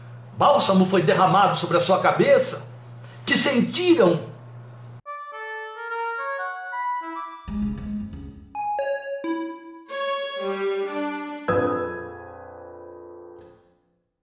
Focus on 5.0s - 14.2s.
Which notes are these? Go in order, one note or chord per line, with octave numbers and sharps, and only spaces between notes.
D5
A4
A#4
A#4
C#5
F#5
B5
E4
D6
G#3
C#3
G#3
F2
C#2
G#5
C#5
E4
C#5
G3
D4
A#1 F2 B4 D#6 E6 G#6